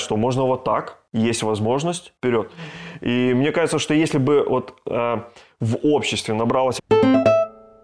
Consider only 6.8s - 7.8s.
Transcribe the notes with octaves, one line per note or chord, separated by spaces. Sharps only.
A4
C4
E5
E5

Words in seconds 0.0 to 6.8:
что можно вот так, есть возможность, вперед. И мне кажется, что если бы вот э, в обществе набралась